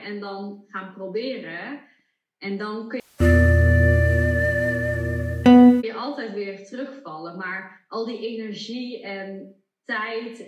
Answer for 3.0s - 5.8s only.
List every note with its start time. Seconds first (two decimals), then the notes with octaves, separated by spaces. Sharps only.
3.20 E2 A#2 D5
5.46 B3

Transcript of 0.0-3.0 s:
en dan gaan proberen. En dan kun